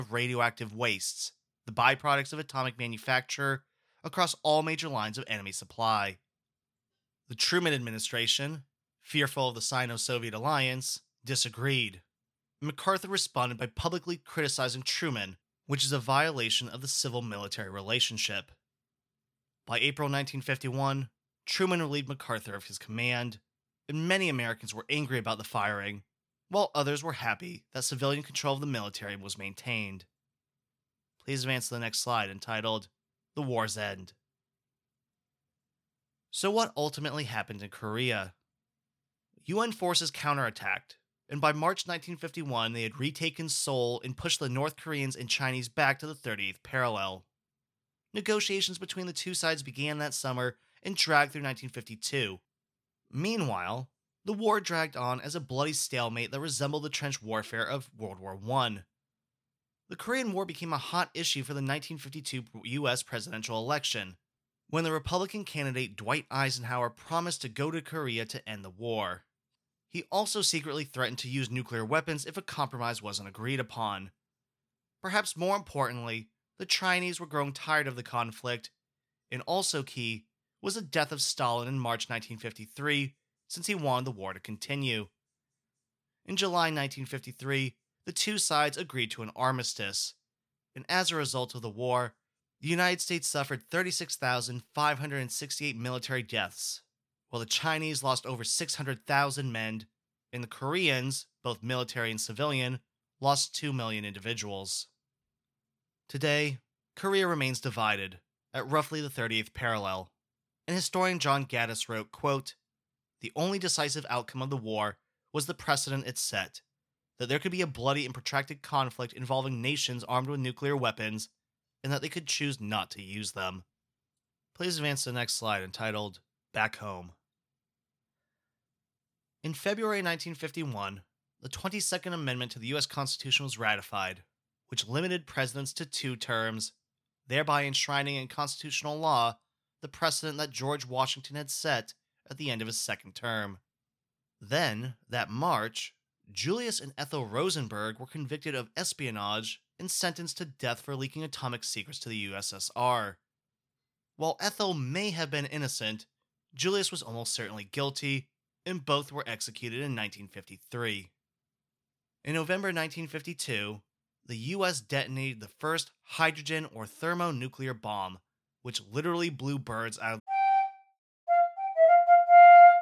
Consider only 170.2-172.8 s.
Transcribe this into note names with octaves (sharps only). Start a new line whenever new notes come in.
G5
F5
G5
E5
F5
F5
F5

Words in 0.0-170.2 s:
of radioactive wastes, the byproducts of atomic manufacture, across all major lines of enemy supply. The Truman administration, fearful of the Sino Soviet alliance, disagreed. MacArthur responded by publicly criticizing Truman, which is a violation of the civil military relationship. By April 1951, Truman relieved MacArthur of his command, and many Americans were angry about the firing, while others were happy that civilian control of the military was maintained. Please advance to the next slide entitled The War's End. So, what ultimately happened in Korea? UN forces counterattacked, and by March 1951, they had retaken Seoul and pushed the North Koreans and Chinese back to the 30th parallel. Negotiations between the two sides began that summer and dragged through 1952. Meanwhile, the war dragged on as a bloody stalemate that resembled the trench warfare of World War I. The Korean War became a hot issue for the 1952 US presidential election, when the Republican candidate Dwight Eisenhower promised to go to Korea to end the war. He also secretly threatened to use nuclear weapons if a compromise wasn't agreed upon. Perhaps more importantly, the Chinese were growing tired of the conflict, and also key was the death of Stalin in March 1953, since he wanted the war to continue. In July 1953, the two sides agreed to an armistice, and as a result of the war, the United States suffered 36,568 military deaths, while the Chinese lost over 600,000 men, and the Koreans, both military and civilian, lost 2 million individuals. Today, Korea remains divided, at roughly the 30th parallel, and historian John Gaddis wrote, quote, The only decisive outcome of the war was the precedent it set, that there could be a bloody and protracted conflict involving nations armed with nuclear weapons, and that they could choose not to use them. Please advance to the next slide entitled Back Home. In February 1951, the 22nd Amendment to the U.S. Constitution was ratified, which limited presidents to two terms, thereby enshrining in constitutional law the precedent that George Washington had set at the end of his second term. Then, that March, Julius and Ethel Rosenberg were convicted of espionage and sentenced to death for leaking atomic secrets to the USSR. While Ethel may have been innocent, Julius was almost certainly guilty and both were executed in 1953. In November 1952, the US detonated the first hydrogen or thermonuclear bomb, which literally blew birds out of